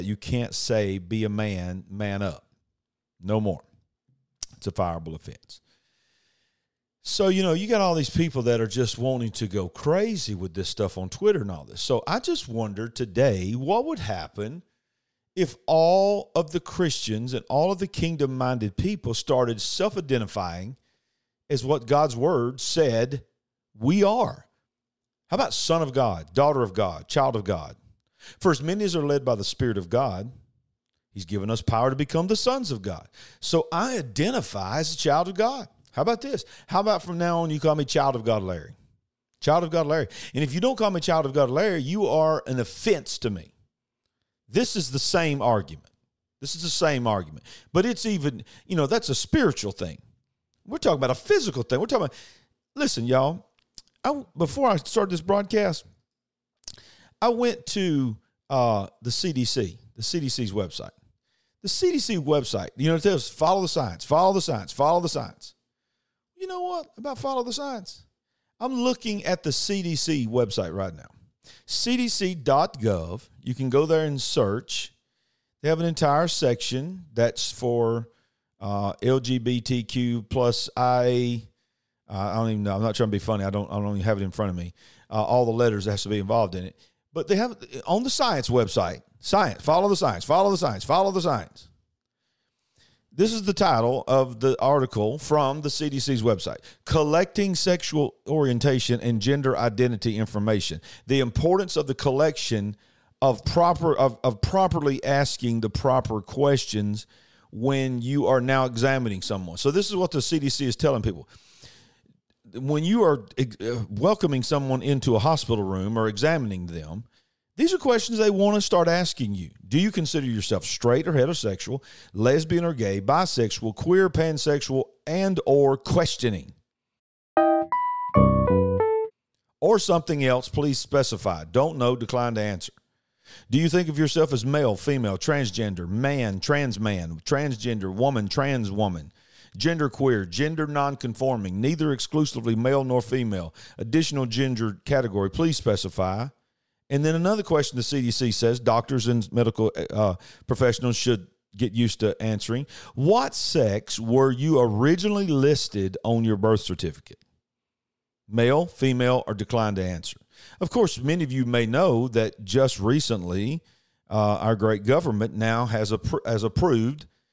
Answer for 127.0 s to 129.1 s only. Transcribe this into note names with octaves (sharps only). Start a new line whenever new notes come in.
E4 D#5 G5
B5
C2 G2 D5 C#6
F#2 B4
A4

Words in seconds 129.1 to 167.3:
Or something else, please specify. Don't know, decline to answer. Do you think of yourself as male, female, transgender, man, trans man, transgender, woman, trans woman, gender queer, gender nonconforming, neither exclusively male nor female, additional gender category, please specify. And then another question the CDC says doctors and medical uh, professionals should get used to answering. What sex were you originally listed on your birth certificate? Male, female, or declined to answer? Of course, many of you may know that just recently, uh, our great government now has, appro- has approved